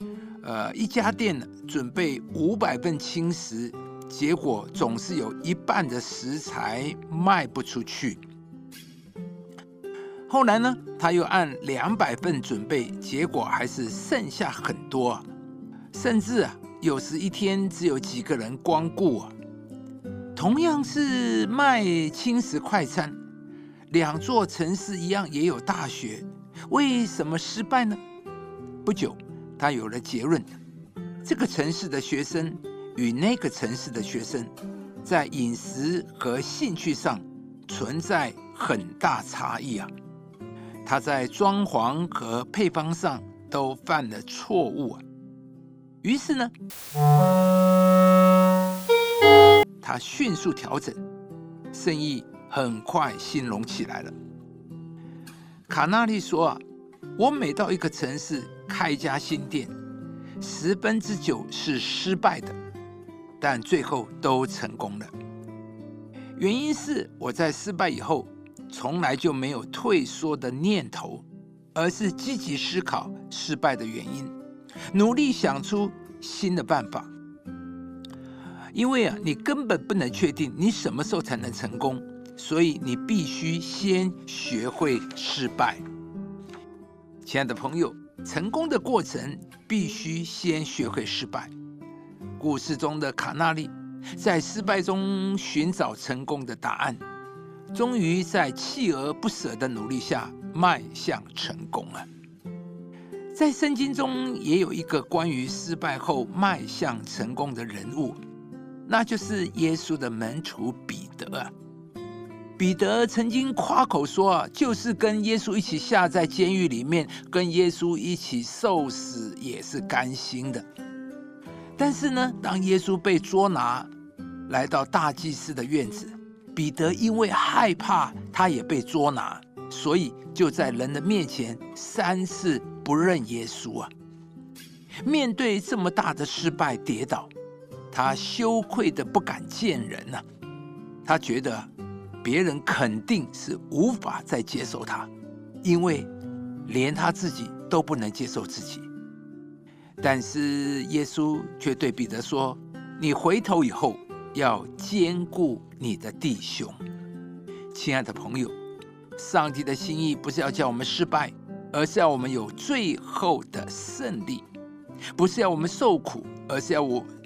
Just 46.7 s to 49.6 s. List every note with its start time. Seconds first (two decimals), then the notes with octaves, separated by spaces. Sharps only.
46.93 D3
47.18 F#3
48.89 A#4
49.22 G2 G#4